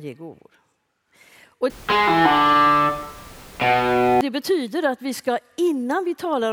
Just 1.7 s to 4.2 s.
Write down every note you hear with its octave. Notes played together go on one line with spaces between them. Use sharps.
G#3
E3
D3
B2